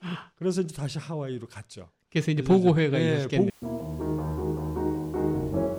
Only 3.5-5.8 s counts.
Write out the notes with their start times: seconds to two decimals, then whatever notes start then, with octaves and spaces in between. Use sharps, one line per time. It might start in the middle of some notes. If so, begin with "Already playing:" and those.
3.62 B2 A#3 E4
3.80 D#2
3.99 D#3 G#3 D#4 F#4
4.18 D#2
4.38 D#3 G#3 D#4 F#4
4.57 D#2
4.76 D#3 G#3 D#4 F#4
4.95 D#2
5.14 D#3 G#3 D#4 F#4
5.33 F#1
5.52 F#2 E3 G#3 C#4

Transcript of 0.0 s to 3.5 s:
그래서 이제 다시 하와이로 갔죠. 그래서 이제 보고회가 네, 있겠네요.